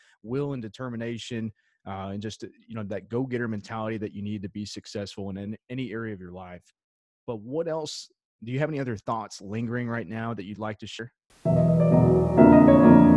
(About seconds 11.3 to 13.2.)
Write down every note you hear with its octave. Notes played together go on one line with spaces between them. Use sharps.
E1 E2 B2 F#3 E5
D#5
D#5
D5
E1 E2 B2 F#3 D#5
F2 D3 F3 A#3 E5
D#5
C#5
F2 D3 F3 A#3 D5